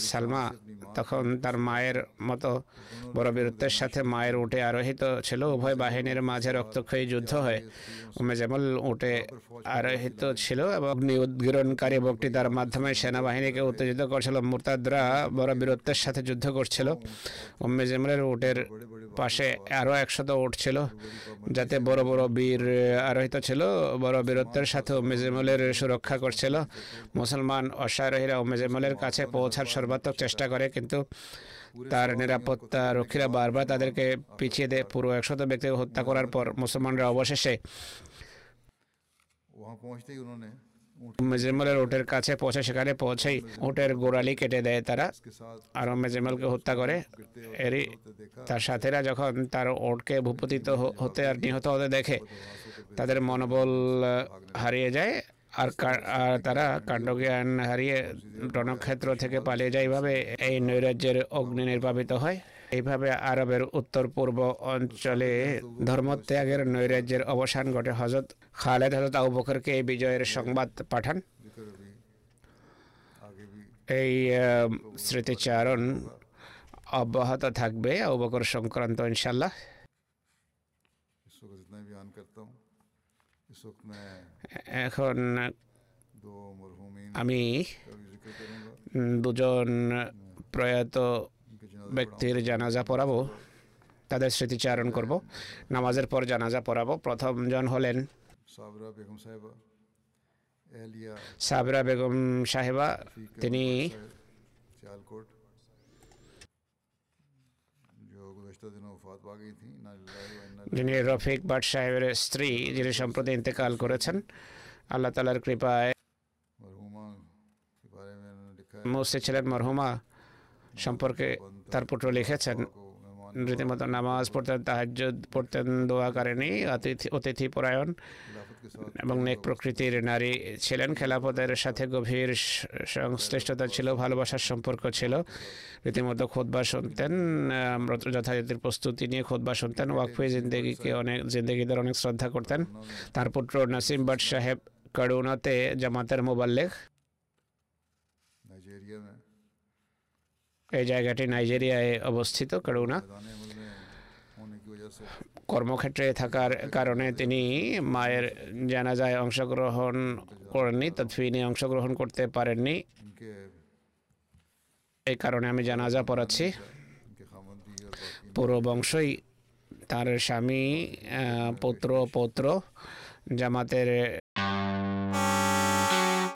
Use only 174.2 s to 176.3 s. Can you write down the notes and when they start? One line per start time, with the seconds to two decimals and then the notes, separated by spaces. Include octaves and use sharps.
174.38 G2
175.14 C#4 G4 A4
175.91 F#3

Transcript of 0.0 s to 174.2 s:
সালমা তখন তার মায়ের মতো বড় বীরত্বের সাথে মায়ের উঠে আরোহিত ছিল উভয় বাহিনীর মাঝে রক্তক্ষয়ী যুদ্ধ হয়। উম্মে জামুল উঠে আরোহিত ছিল এবং অগ্নি উদ্গীরণকারী বক্তৃতার মাধ্যমে সেনাবাহিনীকে উত্তেজিত করছিল। মুরতাদরা বড় বীরত্বের সাথে যুদ্ধ করছিল। উম্মে জামুলের উটের পাশে আরও একশত উট ছিল যাতে বড় বড় বীর আরোহিত ছিল, বড় বীরত্বের সাথে ওমেজেমলের সুরক্ষা করছিল। মুসলমান অশ্বারোহীরা ওমেজেমলের জামুলের কাছে পৌঁছার সর্বাত্মক চেষ্টা করে, কিন্তু তার নিরাপত্তা রক্ষীরা বারবার তাদেরকে পিছিয়ে দেয় পুরো একশত ব্যক্তিকে হত্যা করার পর মুসলমানরা অবশেষে মেজেমলের ওটের কাছে পৌঁছে, সেখানে পৌঁছেই ওটের গোড়ালি কেটে দেয় তারা। আর মেজেমলকে হত্যা করে। এরই তার সাথেরা যখন তার ওটকে ভূপতিত হতে আর নিহত হতে দেখে, তাদের মনোবল হারিয়ে যায়। আর তারা কাণ্ডজ্ঞান হারিয়ে রণক্ষেত্র থেকে পালিয়ে যায়। এইভাবে এই নৈরাজ্যের অগ্নি নির্বাপিত হয়। এইভাবে আরবের উত্তর পূর্ব অঞ্চলে ধর্মত্যাগের নৈরাজ্যের অবসান ঘটে। হজরত খালেদ হজরত আবু বকরকে এই বিজয়ের সংবাদ পাঠান। এই স্মৃতিচারণ অব্যাহত থাকবে আবু বকর সংক্রান্ত ইনশাল্লাহ এখন আমি দুজন প্রয়াত ব্যক্তির জানাজা পড়াবো তাদের স্মৃতিচারণ করব। নামাজের পর জানাজা পড়াবো। প্রথম জন হলেন সাবরা বেগম সাহেবা তিনি যিনি রফিক বাট সাহেবের স্ত্রী যিনি সম্প্রতি ইন্তেকাল করেছেন আল্লাহ তালার কৃপায় মুসে ছিলেন মরহুমা। সম্পর্কে তার পুত্র লিখেছেন, রীতিমতো নামাজ পড়তেন তাহাজ পড়তেন দোয়া করেনি, অতিথি অতিথি পরায়ণ এবং নেক প্রকৃতির নারী ছিলেন। খেলাফতের সাথে গভীর সংশ্লিষ্টতা ছিল, ভালোবাসার সম্পর্ক ছিল। রীতিমতো খোদবা শুনতেন যথাযথের প্রস্তুতি নিয়ে খোদবা শুনতেন, ওয়াকফি জিন্দগিকে অনেক জিন্দগিদের অনেক শ্রদ্ধা করতেন। তার পুত্র নাসিম ভট সাহেব করুণাতে জামাতের মোবাল্লেখ। নাইজেরিয়া এই জায়গাটি নাইজেরিয়ায় অবস্থিত করুণা কর্মক্ষেত্রে থাকার কারণে তিনি মায়ের জানাজায় অংশগ্রহণ করেননি তৎফিনে অংশগ্রহণ করতে পারেননি। এই কারণে আমি জানাজা পড়াচ্ছি। পুরো বংশই তার স্বামী পুত্র, পৌত্র জামাতের